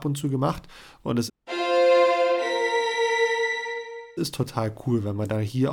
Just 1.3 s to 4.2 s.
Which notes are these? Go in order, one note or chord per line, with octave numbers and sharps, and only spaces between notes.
F4 C5 F5
A#4 B6